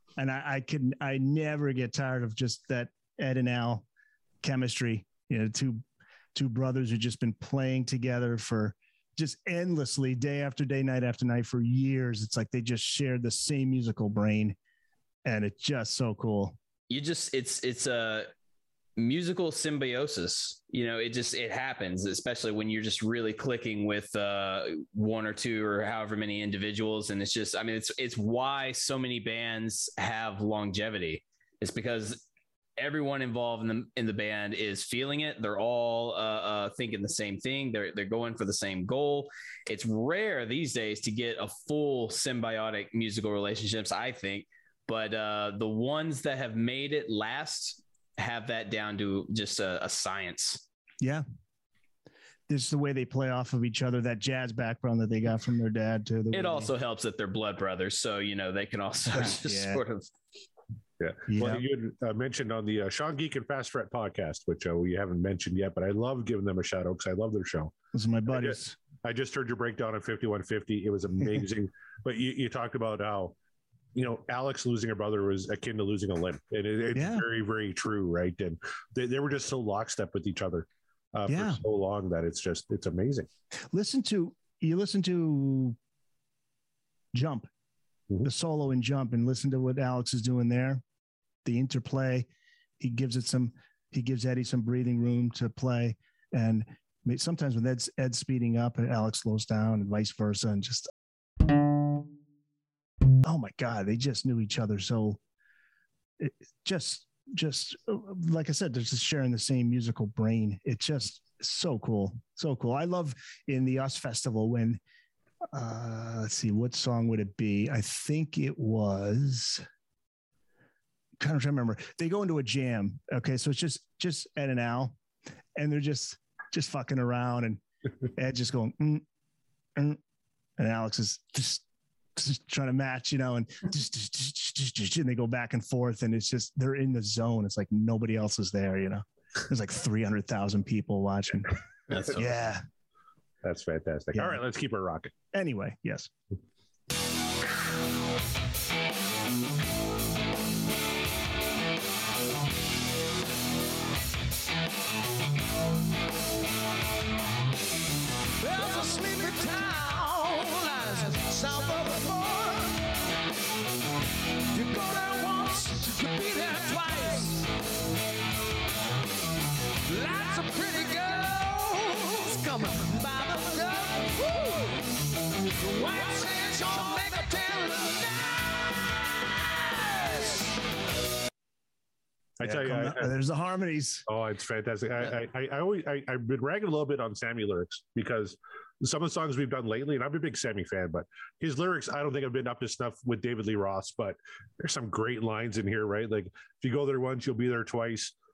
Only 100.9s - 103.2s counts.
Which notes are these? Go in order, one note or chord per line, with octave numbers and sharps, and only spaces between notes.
D#3
D3
C3